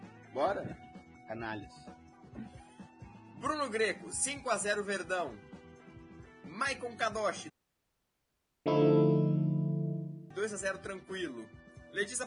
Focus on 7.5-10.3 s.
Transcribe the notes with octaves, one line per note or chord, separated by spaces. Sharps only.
D3 F3 A3 D#4 E4